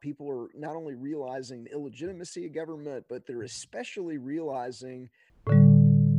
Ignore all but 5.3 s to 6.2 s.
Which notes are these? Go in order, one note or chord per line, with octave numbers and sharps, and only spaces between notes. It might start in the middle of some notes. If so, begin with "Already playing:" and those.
A2 D3 G3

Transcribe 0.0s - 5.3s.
People are not only realizing the illegitimacy of government, but they're especially realizing